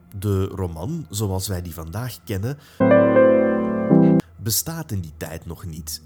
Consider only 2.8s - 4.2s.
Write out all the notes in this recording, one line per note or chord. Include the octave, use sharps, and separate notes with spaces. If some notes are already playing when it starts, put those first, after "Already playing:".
Already playing: A2 F#3 C4 B4 C5
D5
C5
E3 G3 C4